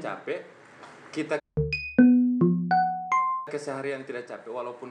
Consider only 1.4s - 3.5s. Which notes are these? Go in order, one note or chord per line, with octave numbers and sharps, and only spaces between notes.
D2
D#7
B3
F3
F#5
C6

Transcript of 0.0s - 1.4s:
capek kita